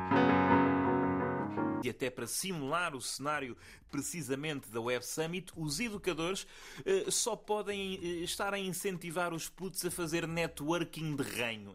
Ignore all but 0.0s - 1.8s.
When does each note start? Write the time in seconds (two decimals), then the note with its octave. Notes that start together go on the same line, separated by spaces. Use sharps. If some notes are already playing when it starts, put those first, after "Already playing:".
Already playing: F#2
0.11 C#3 F#3 B3
0.29 F#2
0.48 C#3 F#3 B3
0.66 F#2
0.84 C#3 F#3 B3
1.03 F#2
1.20 C#3 F#3 B3
1.38 G#2
1.57 D#3 A#3 C#4 F4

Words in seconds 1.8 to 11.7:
e até para simular o cenário precisamente da Web Summit, os educadores uh, só podem uh, estar a incentivar os putos a fazer networking de reino.